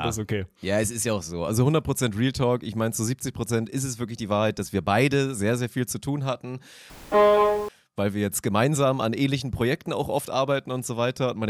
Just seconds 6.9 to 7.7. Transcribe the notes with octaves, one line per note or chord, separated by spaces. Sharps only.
G#3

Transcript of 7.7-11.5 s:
weil wir jetzt gemeinsam an ähnlichen Projekten auch oft arbeiten und so weiter und man